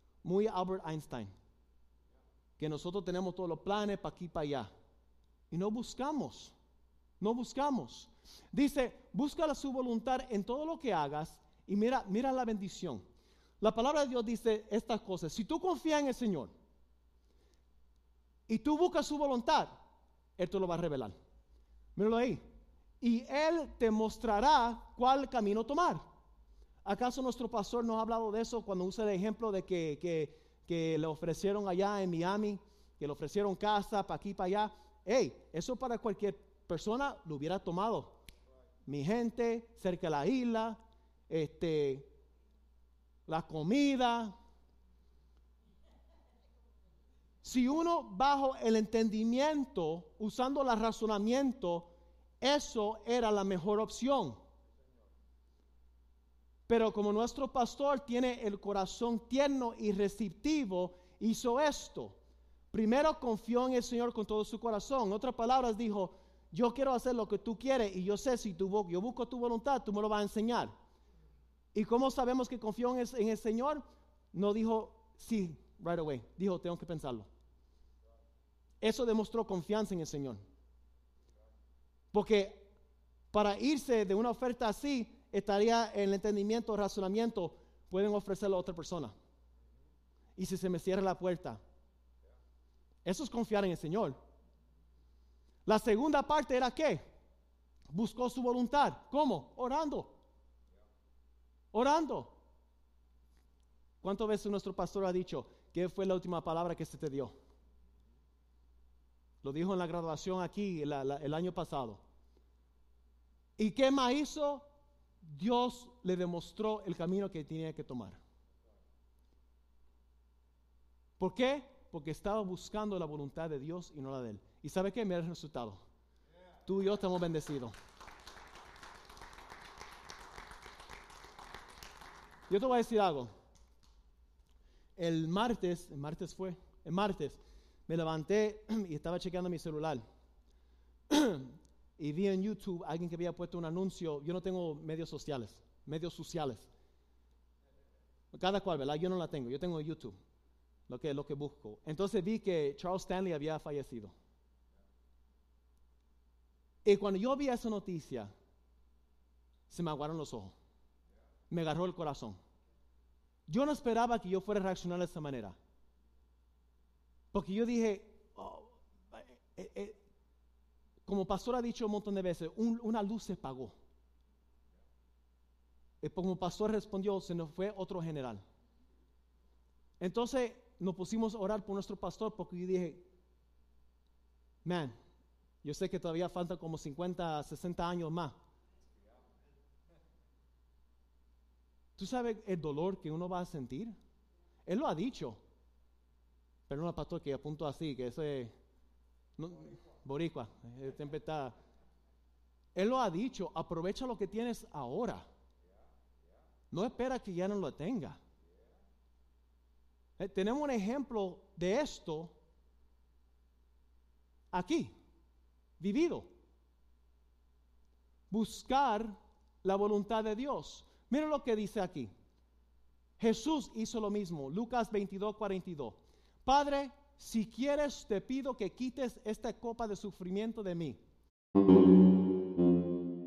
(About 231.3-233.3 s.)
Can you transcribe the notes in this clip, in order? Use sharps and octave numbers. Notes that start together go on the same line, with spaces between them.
G2
F#2
G2
F#2
F2